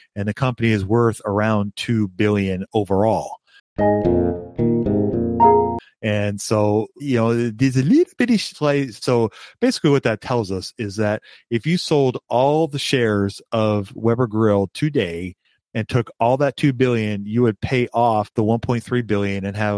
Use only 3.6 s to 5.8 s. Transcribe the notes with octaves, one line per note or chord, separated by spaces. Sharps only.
G#2 G#4 D#5 G#5
F2 A#2
A#2 D#3
G#2 C3
F2 A#2
G#4 F5 A#5